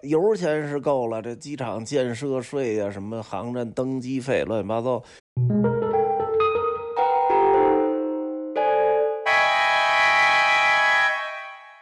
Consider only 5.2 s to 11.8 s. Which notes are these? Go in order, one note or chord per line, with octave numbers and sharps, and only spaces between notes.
B2
G#3
A#4
A4
G5
A4
D#6
A#4
B4 F#5 G5 A#5
F4 G4 A4 F#5 G5 A#5
D#4 C5
A4 C5 D5 G#5
D#5 E5 G5 G#5 B5 C#6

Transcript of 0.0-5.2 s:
油钱是够了，这机场建设税呀，什么航站登机费，乱七八糟